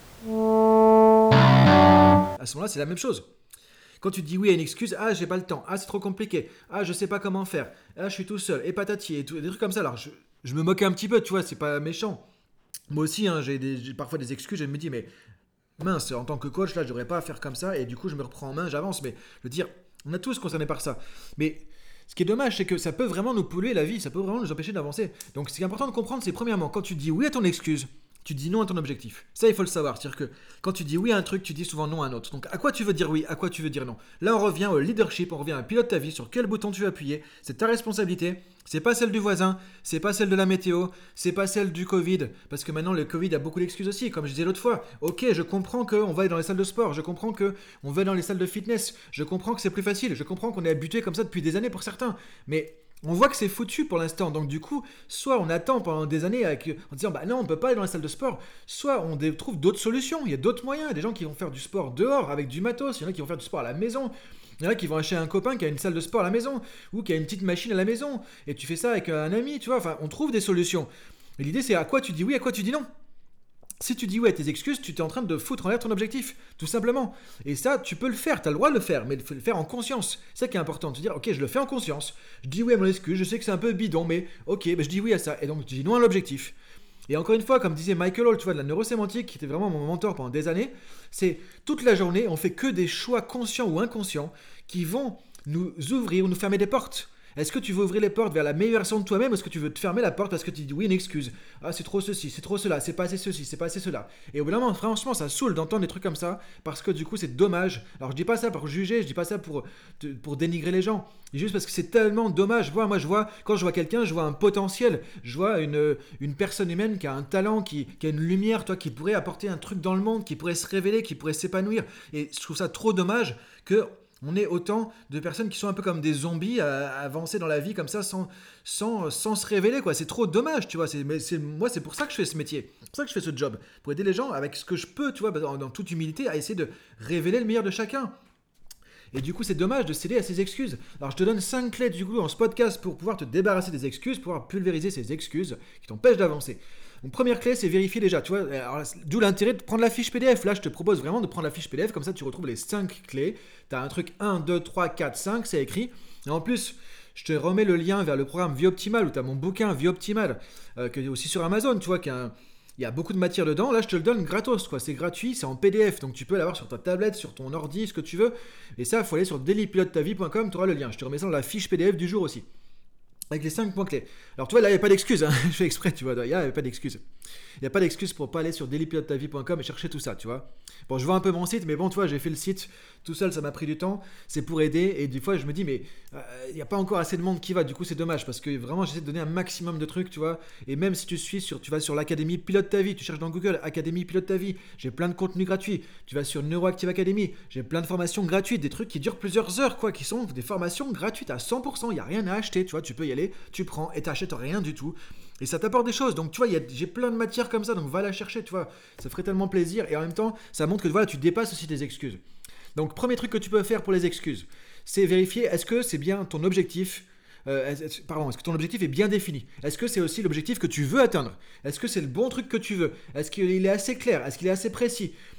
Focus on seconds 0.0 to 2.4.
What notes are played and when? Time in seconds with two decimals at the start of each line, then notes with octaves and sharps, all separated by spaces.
0.22 A3
1.32 C2
1.66 F#2 D4